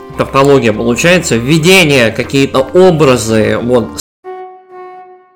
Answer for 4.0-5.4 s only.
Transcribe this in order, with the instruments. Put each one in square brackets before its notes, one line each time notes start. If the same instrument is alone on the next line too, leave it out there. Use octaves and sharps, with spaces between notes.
[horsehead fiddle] F#4
F#4